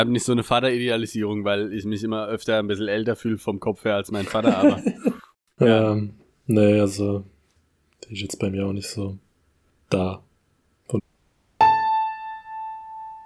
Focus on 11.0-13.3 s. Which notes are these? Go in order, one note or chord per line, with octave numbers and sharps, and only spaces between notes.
A5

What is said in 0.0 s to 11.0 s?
habe nicht so eine Vateridealisierung, weil ich mich immer öfter ein bisschen älter fühle vom Kopf her als mein Vater, aber. ja. Ähm, nee, also, die ist jetzt bei mir auch nicht so da. Von